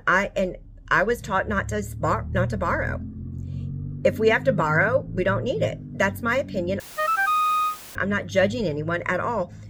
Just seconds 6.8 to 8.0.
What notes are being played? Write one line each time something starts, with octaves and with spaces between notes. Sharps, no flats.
D#5
E6
G5
D#6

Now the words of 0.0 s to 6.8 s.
I, and I was taught not to bar- not to borrow. If we have to borrow, we don't need it. That's my opinion.